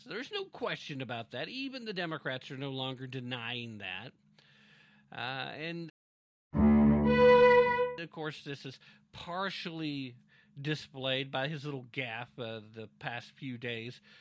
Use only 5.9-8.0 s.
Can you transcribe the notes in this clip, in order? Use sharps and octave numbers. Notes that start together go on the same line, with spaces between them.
D2
B4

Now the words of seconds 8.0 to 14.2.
of course, this is partially displayed by his little gaffe uh, the past few days,